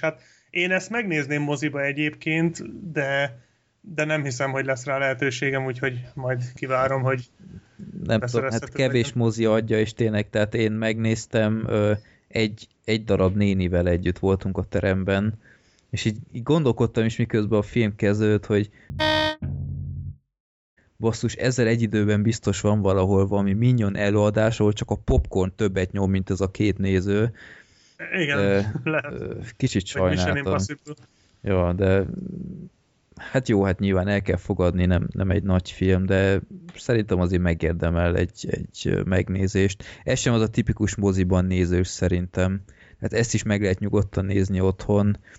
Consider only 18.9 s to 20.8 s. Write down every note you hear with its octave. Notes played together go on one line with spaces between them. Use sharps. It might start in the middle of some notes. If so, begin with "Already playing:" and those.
Already playing: G1 F2 C#3 G#3
D#4
G1 F2 C#3 G#3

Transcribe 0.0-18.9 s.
Hát én ezt megnézném moziba egyébként, de de nem hiszem, hogy lesz rá lehetőségem, úgyhogy majd kivárom, hogy nem tudom, hát kevés legyen. mozi adja, és tényleg, tehát én megnéztem, egy, egy darab nénivel együtt voltunk a teremben, és így, így gondolkodtam is miközben a film kezdődött, hogy